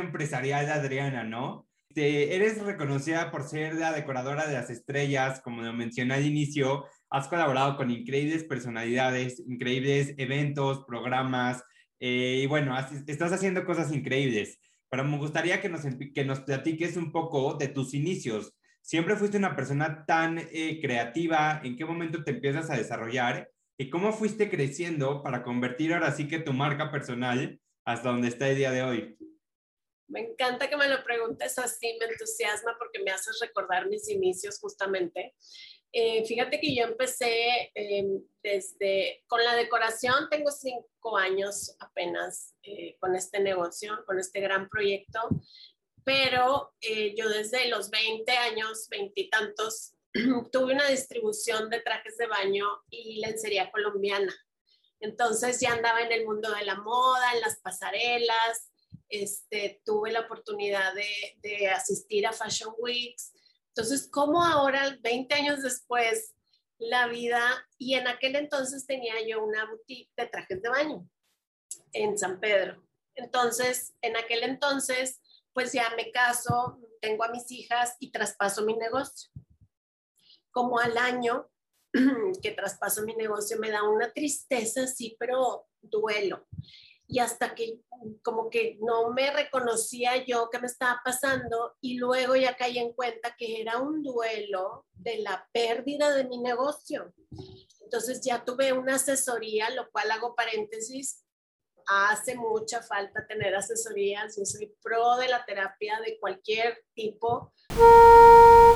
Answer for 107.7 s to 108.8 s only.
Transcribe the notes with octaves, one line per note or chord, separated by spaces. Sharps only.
A#4